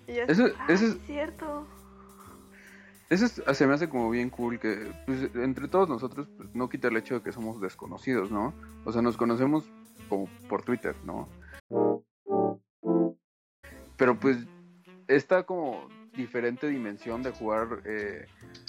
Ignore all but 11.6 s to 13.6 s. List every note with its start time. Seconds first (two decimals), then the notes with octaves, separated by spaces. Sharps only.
11.71 A#2 G3 A#3 D#4 G#4
12.28 A2 F#3 A3 D4 G4
12.85 F3 A3 C4 E4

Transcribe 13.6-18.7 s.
Pero pues esta como diferente dimensión de jugar eh,